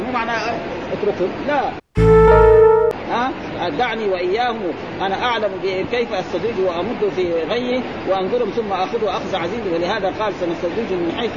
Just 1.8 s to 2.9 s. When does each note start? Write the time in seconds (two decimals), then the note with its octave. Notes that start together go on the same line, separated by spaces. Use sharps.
1.97 A1 A4
2.28 A#4 D#5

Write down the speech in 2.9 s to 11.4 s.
ها؟ دعني وإياهم أنا أعلم كيف أستدرج وأمد في غيه وأنظرهم ثم أخذ أخذ عزيز ولهذا قال سنستدرجهم من حيث